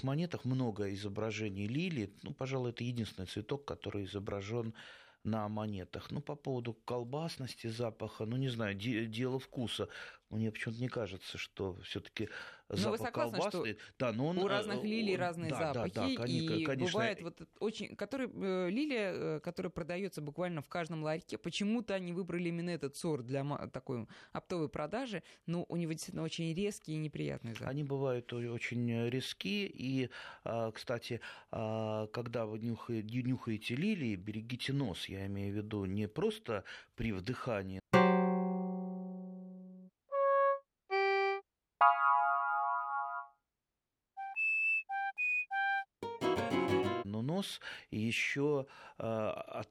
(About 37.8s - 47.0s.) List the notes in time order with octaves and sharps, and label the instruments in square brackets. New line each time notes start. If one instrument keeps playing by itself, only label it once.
[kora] F#3 G4 C5
[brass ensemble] C#5
[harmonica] G4
[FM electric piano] F5 G#5 B5 C#6 D#6 F6
[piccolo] G5
E7
G5
D#7
G5
[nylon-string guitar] A#4
E3 A#3 D#4 E4 F#4
C3 A#3 B4 C#5
C#3 F#3 C4 C#4 E4 F4
E3 F#3 C#4 F#4
B2 A#3 E4 F4